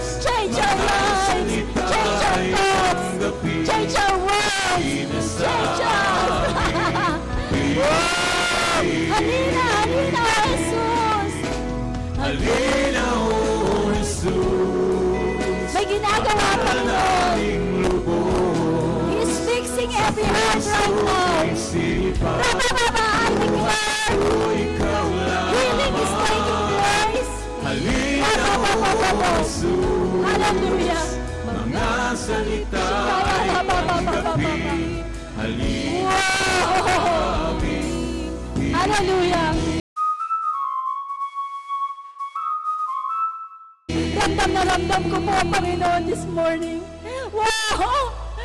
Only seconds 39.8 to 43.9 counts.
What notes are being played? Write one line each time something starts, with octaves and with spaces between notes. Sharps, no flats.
D#6
E6
D#6
C#6
C6
C#6
C#6
C#6
C#6
E6
D#6
D#6
D#6
C6
C#6
E6